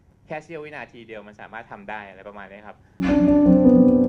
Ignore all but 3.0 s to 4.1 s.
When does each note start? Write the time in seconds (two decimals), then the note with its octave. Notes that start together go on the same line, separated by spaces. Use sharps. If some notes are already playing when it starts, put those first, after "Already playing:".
Already playing: F#3 C#4
3.08 D4
3.18 F#3
3.28 D4
3.46 F#3 C4
3.64 B3
3.74 F#3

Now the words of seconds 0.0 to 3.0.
แค่เสี้ยววินาทีเดียวมันสามารถทำได้อะไรประมาณนี้ครับ